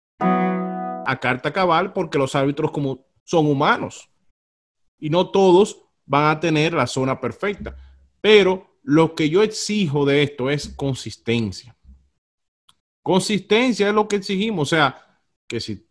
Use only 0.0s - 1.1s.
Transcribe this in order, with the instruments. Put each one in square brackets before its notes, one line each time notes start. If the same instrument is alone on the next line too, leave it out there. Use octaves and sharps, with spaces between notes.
[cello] F#3 [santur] B3 E4 B4